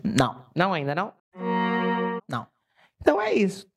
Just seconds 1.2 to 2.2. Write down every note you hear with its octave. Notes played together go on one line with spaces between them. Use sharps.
F#3 A#3